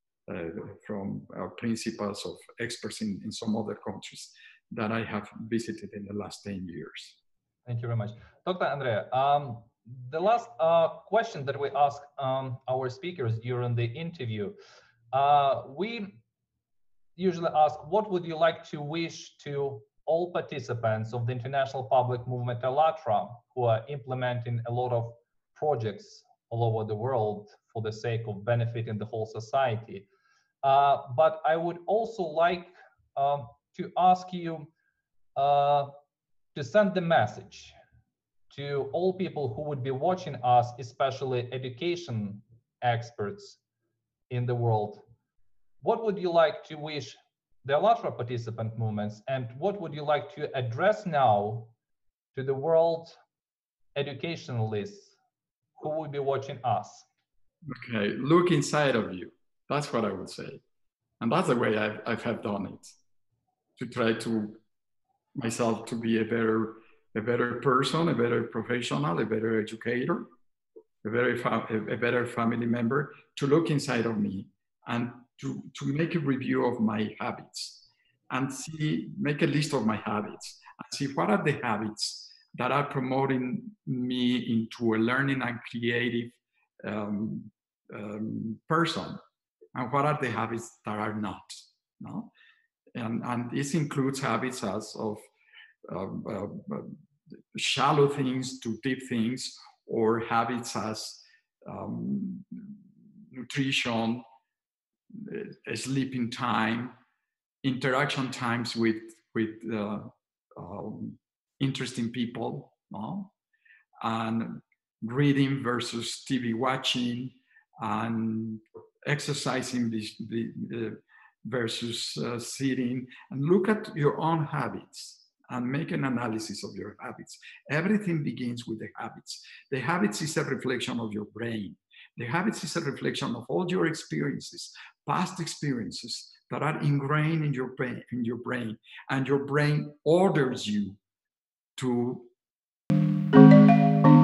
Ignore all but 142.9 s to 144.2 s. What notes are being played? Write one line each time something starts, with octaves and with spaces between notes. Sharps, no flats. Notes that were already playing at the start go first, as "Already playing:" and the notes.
Already playing: D#3 G3 D4
D#3 G#3 C4 G#4
D5
F5
D#3 B3 D4